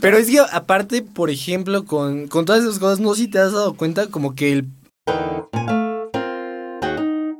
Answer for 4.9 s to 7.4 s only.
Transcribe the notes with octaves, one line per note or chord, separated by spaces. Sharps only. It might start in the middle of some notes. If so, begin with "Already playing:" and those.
E2 D3 D#4 A#4 B4 G5
A#2 G#5
A3 F5
C4 F4 A#4
D#2 F#4 G#4 F#5 G5
D#4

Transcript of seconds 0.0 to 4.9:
Pero es que aparte, por ejemplo, con, con todas esas cosas, no sé si te has dado cuenta como que el,